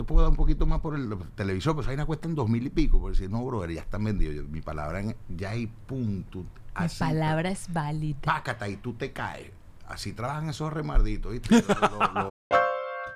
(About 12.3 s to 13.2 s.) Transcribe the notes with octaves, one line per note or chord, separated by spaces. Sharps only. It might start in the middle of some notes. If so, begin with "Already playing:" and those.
C5 D5 F5 C#6 E6 G6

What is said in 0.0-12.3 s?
puedo dar un poquito más por el televisor, pues ahí no cuestan dos mil y pico, porque si no, brother, ya están vendidos. Yo- mi palabra, en- ya hay punto. Mi así, palabra es válida. pácata y tú te caes. Así trabajan esos remarditos, ¿viste? Lo- lo-